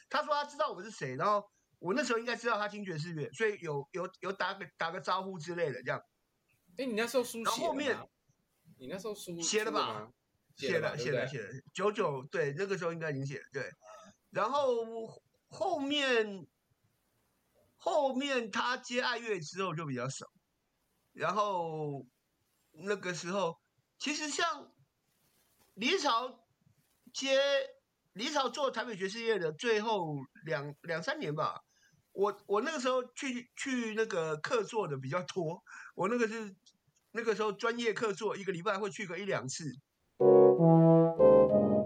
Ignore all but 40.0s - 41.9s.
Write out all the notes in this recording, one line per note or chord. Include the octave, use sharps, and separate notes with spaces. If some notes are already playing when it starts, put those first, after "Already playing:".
C#3 G#3 F#4 A#4 B4 C#5
E3
D#2 C#3 G#3 G4 A4 C5
G2 A#2 C#3 G#3 D#5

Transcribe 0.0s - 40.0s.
他说他知道我是谁，然后我那时候应该知道他听爵士乐，所以有有有打个打个招呼之类的这样。哎，你那时候书写了吗？后面你那时候书写了吧？写了写了写了，九九对，那个时候应该已经写了对，然后后面。后面他接爱乐之后就比较少，然后那个时候其实像李朝接李朝做台北爵士乐的最后两两三年吧，我我那个时候去去那个客座的比较多，我那个是那个时候专业客座，一个礼拜会去个一两次，